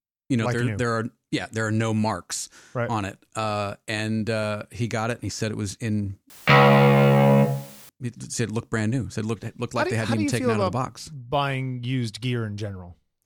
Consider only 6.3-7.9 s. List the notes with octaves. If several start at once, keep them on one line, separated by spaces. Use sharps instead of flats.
C#2